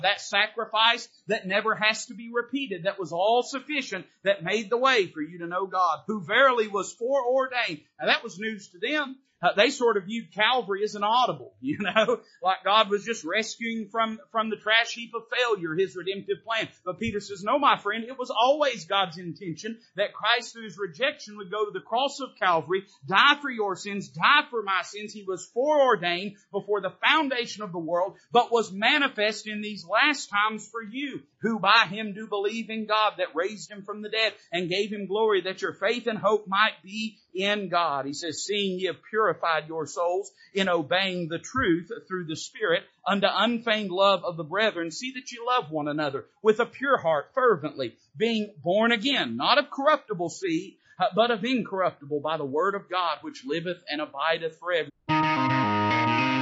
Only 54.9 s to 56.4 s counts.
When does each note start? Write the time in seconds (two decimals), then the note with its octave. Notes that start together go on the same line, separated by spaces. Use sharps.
55.09 D#3 D#4
55.23 D#3
55.36 C3 D#4
55.50 C3
55.63 G#2
55.90 A#2
56.07 A#2
56.18 C3